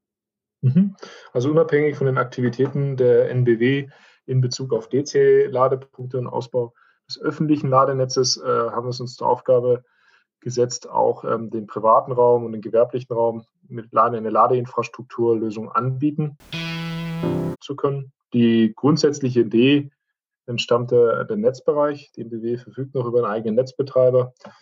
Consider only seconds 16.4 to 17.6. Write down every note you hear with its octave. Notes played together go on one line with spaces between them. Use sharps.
E3
G2 C3 F3